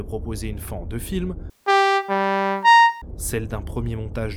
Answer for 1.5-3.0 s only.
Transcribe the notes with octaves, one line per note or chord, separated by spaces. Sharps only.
G4
G3
A#5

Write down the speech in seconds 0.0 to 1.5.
proposer une fin en deux films,